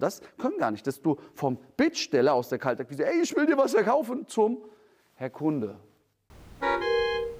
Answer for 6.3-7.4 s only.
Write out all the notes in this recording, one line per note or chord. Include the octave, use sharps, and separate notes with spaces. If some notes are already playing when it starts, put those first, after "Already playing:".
C#4 F4 G4 A#4 B4
G4 A#4 B4 G#5 C6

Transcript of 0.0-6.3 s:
Das können gar nicht, dass du vom Bittsteller aus der Kaltakquise, ey, ich will dir was verkaufen, zum Herr Kunde.